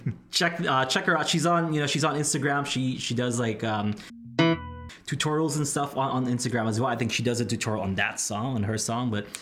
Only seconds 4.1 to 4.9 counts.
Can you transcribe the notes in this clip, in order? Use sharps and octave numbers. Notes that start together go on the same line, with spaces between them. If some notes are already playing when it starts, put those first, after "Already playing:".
Already playing: A#3
B2
E3
E2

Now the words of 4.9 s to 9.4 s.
tutorials and stuff on, on Instagram as well. I think she does a tutorial on that song on her song, but